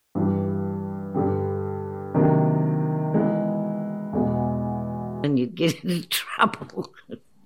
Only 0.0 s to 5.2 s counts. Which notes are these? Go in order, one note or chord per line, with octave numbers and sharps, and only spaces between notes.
G2 E3 G3
G2 D3 G3
C3 D#3 F#3 A#3 D4
E3 G#3 B3 E4
E2 B2 G#3 B3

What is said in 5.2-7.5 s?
and you'd get into trouble.